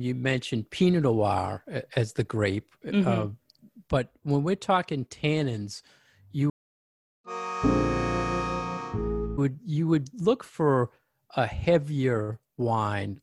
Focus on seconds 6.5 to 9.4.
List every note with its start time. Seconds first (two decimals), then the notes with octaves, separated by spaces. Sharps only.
7.27 F#3 A#3 D#6
7.63 A#1 D3 F3 G#3 C4
8.94 A1 A2 G#4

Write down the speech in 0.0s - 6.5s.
you mentioned Pinot Noir as the grape, mm-hmm. uh, but when we're talking tannins, you